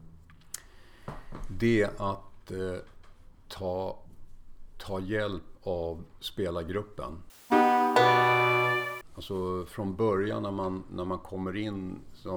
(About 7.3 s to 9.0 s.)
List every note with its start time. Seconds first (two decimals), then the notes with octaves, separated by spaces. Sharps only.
7.52 B3 D#4 G4
7.96 B2 B3 D5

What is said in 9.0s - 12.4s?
Alltså från början när man, när man kommer in